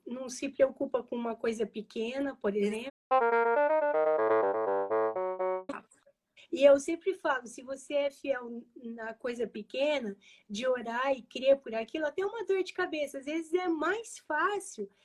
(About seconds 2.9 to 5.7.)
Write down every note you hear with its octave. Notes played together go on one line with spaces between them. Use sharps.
C4
A#3
A#3
A#3
D4
D#4
D4
D#3
D#3
A2
A2
G2
A2
G2
A2
F#3
F#3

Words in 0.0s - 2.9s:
não se preocupa com uma coisa pequena, por exemplo.